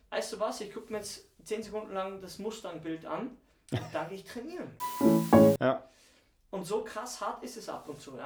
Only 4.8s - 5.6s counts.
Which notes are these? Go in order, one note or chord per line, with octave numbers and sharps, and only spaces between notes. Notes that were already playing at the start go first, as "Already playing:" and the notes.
Already playing: B5
E3 A3 C#4
A2 E3 G#3 C#4 C#5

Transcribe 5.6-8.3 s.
Ja. Und so krass hart ist es ab und zu, ja.